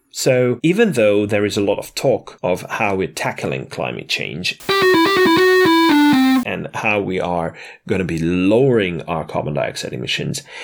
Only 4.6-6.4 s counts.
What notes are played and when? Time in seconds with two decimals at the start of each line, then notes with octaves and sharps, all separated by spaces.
4.70 G4
4.82 F#4
4.94 E4
5.06 G4
5.17 F#4
5.26 E4
5.37 F#4
5.66 E4
5.89 D4
6.13 C4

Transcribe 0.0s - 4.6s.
So, even though there is a lot of talk of how we're tackling climate change